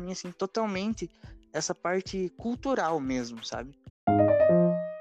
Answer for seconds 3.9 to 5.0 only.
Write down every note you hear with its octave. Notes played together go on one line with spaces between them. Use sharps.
G#2 F5
D#5
D5
D#5
F3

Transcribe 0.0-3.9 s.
mim assim totalmente essa parte cultural mesmo, sabe?